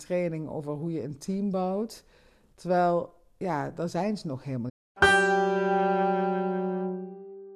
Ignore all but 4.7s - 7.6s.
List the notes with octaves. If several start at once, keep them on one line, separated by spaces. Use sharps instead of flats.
F#3 G3 G4 G6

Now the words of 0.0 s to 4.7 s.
training over hoe je een team bouwt. Terwijl, ja, daar zijn ze nog helemaal